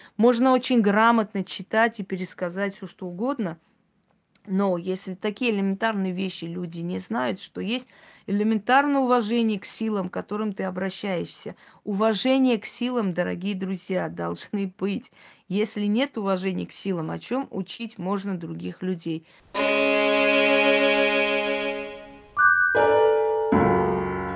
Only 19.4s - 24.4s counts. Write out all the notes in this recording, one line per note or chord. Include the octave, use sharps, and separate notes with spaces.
G#3 C#4
D6 F#6 G6
A4 B4 D5 G#5 A#5 F6
C#2 F#2